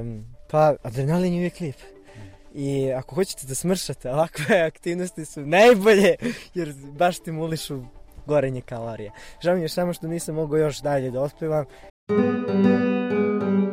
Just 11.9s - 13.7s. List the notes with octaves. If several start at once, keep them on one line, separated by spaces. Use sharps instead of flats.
G#3
B3
G3
B3
G#3
G3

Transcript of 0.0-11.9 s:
Um, pa adrenalin je uvijek lijep. I ako hoćete da smršate, ovakve aktivnosti su najbolje, jer baš stimulišu gorenje kalorija. Žao mi je samo što nisam mogao još dalje da otplivam,